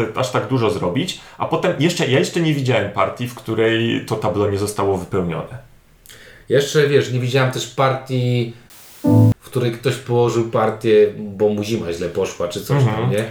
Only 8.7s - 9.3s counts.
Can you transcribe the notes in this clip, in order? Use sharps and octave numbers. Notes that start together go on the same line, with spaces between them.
A2 E3 B3 D4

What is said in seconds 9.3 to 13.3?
której ktoś położył partię, bo mu zima źle poszła, czy coś tam, nie?